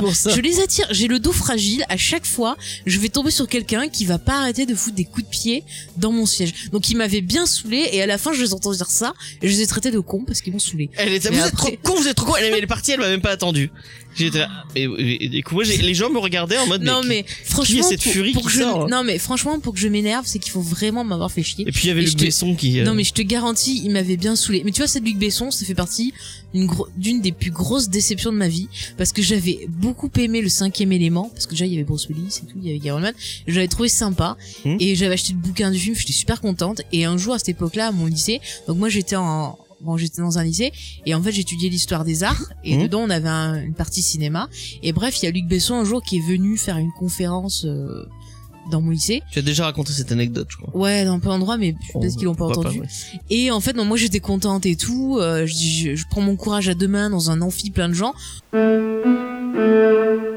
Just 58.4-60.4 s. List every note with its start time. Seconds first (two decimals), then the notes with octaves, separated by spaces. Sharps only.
58.54 A3
59.03 B3
59.55 A3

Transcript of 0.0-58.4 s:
pour ça. Je les attire. J'ai le dos fragile. À chaque fois, je vais tomber sur quelqu'un qui va pas arrêter de foutre des coups de pied dans mon siège. Donc, il m'avait bien saoulé et à la fin, je les entends dire ça et je les ai traités de cons parce qu'ils m'ont saoulé. Elle Mais vous êtes trop con, vous êtes trop con. Elle, elle est partie, elle m'a même pas attendu. J'étais. Et, moi, les gens me regardaient en mode. non, mais franchement, cette pour, furie pour qui que je, sort, hein non, mais franchement, pour que je m'énerve, c'est qu'il faut vraiment m'avoir fait chier. Et puis il y avait Et Luc te- Besson qui. euh, Non mais je te garantis, il m'avait bien saoulé. Mais tu vois, cette Luc Besson, ça fait partie d'une des plus grosses déceptions de ma vie parce que j'avais beaucoup aimé le cinquième élément parce que déjà il y avait Bruce Willis et tout, il y avait Man. J'avais trouvé sympa Hmm. et j'avais acheté le bouquin du film, j'étais super contente. Et un jour à cette époque-là, à mon lycée, donc moi j'étais en Bon, j'étais dans un lycée et en fait j'étudiais l'histoire des arts et Hmm. dedans on avait un- une partie cinéma et bref il y a Luc Besson un jour qui est venu faire une conférence euh, dans mon lycée Tu as déjà raconté cette anecdote, je crois. ouais dans plein d'endroits mais peut-être qu'ils l'ont pas entendu ouais. et en fait, non, moi j'étais contente et tout. Euh, je, je, prends mon courage à deux mains dans un amphi plein de gens